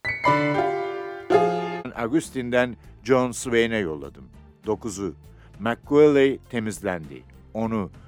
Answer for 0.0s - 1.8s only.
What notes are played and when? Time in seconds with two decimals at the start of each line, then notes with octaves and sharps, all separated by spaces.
0.05 B6 C#7
0.24 D3 D5 B5 C7
0.54 F4 G4
1.30 F3 F4 G#4